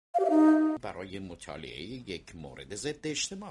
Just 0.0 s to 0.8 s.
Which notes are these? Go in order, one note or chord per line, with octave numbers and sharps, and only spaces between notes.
F5
G4
E5
D#4